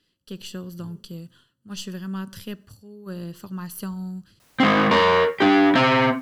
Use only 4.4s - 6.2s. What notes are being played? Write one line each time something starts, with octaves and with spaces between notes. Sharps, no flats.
G#3 C4
A#4 C#5
D4 G4
C4 E5